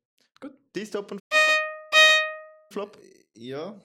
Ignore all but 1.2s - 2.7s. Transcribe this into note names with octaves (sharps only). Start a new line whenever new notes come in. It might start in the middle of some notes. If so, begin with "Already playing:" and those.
D#5
D#5